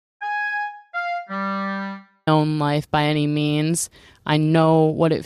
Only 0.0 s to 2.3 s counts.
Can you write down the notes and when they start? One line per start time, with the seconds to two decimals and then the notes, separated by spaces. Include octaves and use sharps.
0.22 G#5
0.95 F5
1.30 G3